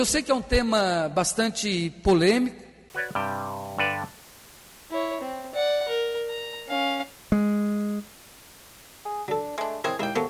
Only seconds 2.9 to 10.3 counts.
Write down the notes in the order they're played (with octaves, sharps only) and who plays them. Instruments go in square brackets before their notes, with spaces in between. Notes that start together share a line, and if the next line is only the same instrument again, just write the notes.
[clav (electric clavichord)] F#4 B4 C#5 D5
G2 C3 G3 G5
G2 D3 D4 A4 B4 D5
[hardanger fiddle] E4 C#5
C4
D5 F#5
A#4
A#5
C#4 F5
[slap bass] G#3
[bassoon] G#4
[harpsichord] F#3 A4 [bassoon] D4
[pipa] G#3 D4 [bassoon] A3
[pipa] G#3 G#4 [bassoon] C4 [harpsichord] E4 A#4 C#5
[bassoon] D#2 [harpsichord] G#3 E4 [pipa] A#3 G5
[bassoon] C3 [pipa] F#3 [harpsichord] A#3 B3 A4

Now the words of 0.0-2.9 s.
eu sei que é um tema bastante polêmico.